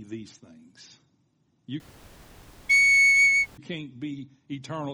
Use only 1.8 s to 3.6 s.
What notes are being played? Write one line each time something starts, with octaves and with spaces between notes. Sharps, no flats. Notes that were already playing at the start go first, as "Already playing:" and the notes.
C#7